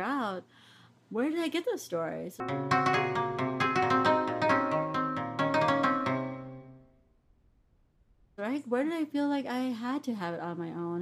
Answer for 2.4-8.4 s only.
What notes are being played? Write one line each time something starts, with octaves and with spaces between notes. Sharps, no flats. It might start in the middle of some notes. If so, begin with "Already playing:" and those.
Already playing: A#2 C4 F#4
C#3
C4 F#4
F#4
A#2 G#4
A#3
C3
C4 G#4
F#4
A#2
C4
C4 D#4
A#2
D#4
C4 C#4
D#3
C4
A#2
D#3 C#4
D#4
A#3
C#4
C4 C#4
C3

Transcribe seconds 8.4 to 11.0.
right? Where did I feel like I had to have it on my own,